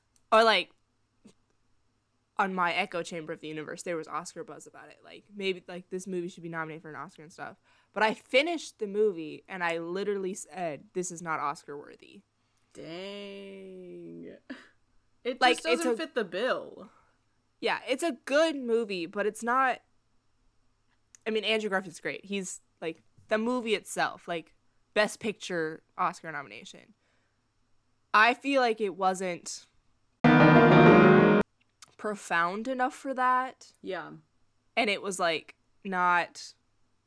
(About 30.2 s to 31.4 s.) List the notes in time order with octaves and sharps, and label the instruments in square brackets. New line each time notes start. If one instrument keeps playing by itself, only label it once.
[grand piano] D#3 [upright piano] B3
[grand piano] D#3 [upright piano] D4
[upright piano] A#3 [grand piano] F4
[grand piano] D#3 [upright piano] F#3
[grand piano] D#3 [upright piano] G#3
[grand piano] F#3
D#3